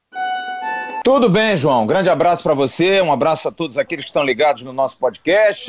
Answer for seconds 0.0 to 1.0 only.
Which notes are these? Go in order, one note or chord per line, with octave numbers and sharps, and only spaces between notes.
F#5
A5